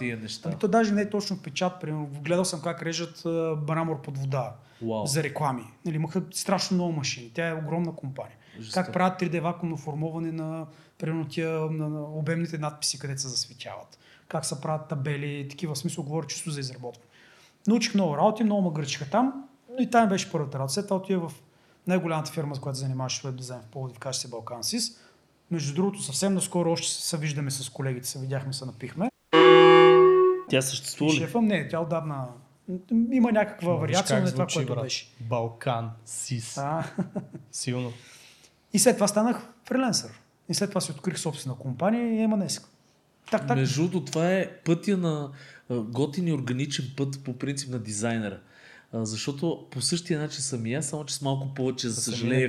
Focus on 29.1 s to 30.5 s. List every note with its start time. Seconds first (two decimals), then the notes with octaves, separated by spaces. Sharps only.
29.33 E3 F#4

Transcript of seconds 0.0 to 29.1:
Тия неща. Ами то даже не е точно печат, примерно. Гледал съм как режат мрамор под вода Вау. за реклами. Нали, имаха страшно много машини. Тя е огромна компания. Жестоко. Как правят 3D вакуумно формоване на, примерно, тия, на, на обемните надписи, където се засветяват. Как се правят табели, такива в смисъл, говоря чисто за изработване. Научих много работи, много ме гърчиха там, но и там беше първата работа. След това отида в най-голямата фирма, с която с веб дизайн в Пловдив, каже се Балкансис. Между другото, съвсем наскоро още се виждаме с колегите, се видяхме, се напихме.